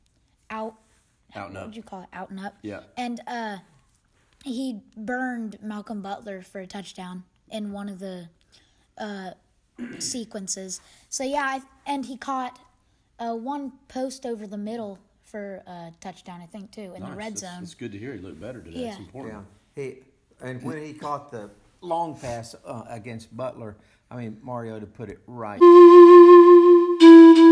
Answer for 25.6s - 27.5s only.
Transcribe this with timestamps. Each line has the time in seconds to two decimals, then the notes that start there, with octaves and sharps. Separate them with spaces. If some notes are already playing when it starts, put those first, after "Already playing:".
Already playing: F4
27.00 E4
27.35 E4